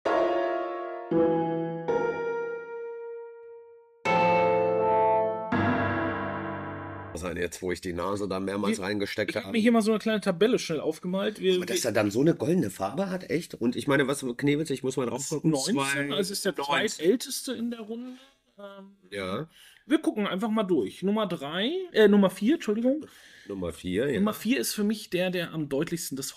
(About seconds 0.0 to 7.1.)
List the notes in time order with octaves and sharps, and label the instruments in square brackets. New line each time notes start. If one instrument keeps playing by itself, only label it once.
[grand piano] E4 F4 A#4 C#5 D#5 E5
[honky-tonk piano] E3
A#4
[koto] A2 F3 C4 [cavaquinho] A4
[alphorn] A3
[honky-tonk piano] G#1 D2 G2 E4 A#4 G#6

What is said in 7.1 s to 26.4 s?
sein, jetzt wo ich die Nase da mehrmals Ich- reingesteckt Ich habe habe. mir hier mal so eine kleine Tabelle schnell aufgemalt. Wir, Aber dass er dann so eine goldene Farbe hat, echt? Und ich meine, was Knewitz, ich muss mal drauf gucken. 19, Zwei- also ist der 19. zweitälteste in der Runde. Ähm, Ja. Wir gucken einfach mal durch. Nummer drei, äh, Nummer vier, Entschuldigung. Nummer vier, ja. Nummer vier ist für mich der, der am deutlichsten das